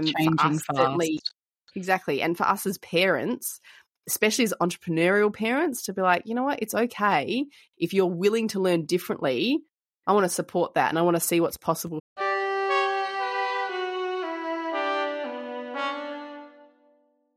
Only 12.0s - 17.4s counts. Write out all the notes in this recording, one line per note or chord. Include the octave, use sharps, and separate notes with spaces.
G4 D5
C#5
B4
F#4
E4
D4 G4
B3
C#4 D4